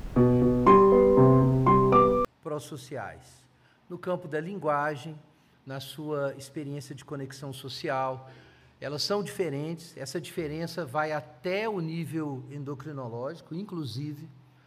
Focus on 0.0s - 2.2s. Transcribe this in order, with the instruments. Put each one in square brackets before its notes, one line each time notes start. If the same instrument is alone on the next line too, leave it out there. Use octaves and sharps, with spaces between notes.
[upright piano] B2
B2
G3 C6
B3
C3
C3
G3 C6
B3 D6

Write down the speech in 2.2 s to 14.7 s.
pró-sociais. No campo da linguagem, na sua experiência de conexão social, elas são diferentes, essa diferença vai até o nível endocrinológico, inclusive,